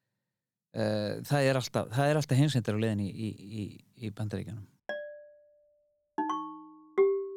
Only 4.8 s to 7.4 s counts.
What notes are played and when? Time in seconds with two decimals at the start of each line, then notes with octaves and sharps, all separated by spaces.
4.89 D5
6.18 D#4
6.30 C#6
6.98 G4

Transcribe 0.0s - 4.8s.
Uh, það er alltaf alltaf heimsendir á leiðin í, í, í, í bandaríkjanum